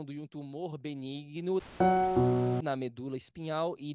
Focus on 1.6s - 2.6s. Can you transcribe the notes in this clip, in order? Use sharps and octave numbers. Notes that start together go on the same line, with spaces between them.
F#3 F#5
B2